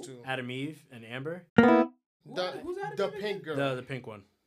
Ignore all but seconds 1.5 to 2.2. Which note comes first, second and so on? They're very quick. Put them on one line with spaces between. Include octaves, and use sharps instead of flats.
A#3 B3 E4